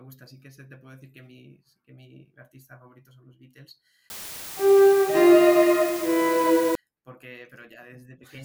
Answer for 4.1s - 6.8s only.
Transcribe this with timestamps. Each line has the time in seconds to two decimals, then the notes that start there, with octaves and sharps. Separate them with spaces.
4.58 G4
5.10 F4 D#5
6.01 E4 B4